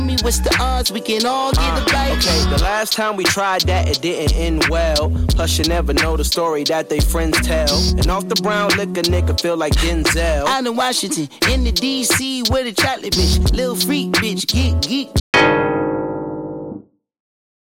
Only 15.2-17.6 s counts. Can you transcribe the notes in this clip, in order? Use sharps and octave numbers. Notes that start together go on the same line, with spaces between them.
G#1 G2 C#3 C#4 D#5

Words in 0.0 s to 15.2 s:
me what's the odds, we can all get a bite. Okay, the last time we tried that, it didn't end well. Plus, you never know the story that they friends tell. And off the brown liquor, nigga feel like Denzel. Out in Washington, in the DC, with a chocolate bitch. Lil freak bitch, get geeked